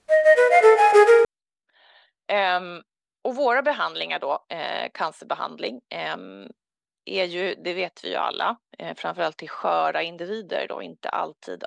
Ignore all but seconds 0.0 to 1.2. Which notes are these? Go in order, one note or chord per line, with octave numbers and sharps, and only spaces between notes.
D#5
D#5
B4
F5
A4
G#5
G#4
A#4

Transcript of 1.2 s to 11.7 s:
Ehm, och våra behandlingar då, eh, cancerbehandling, ehm, är ju, det vet vi ju alla, eh, framförallt till sköra individer då, inte alltid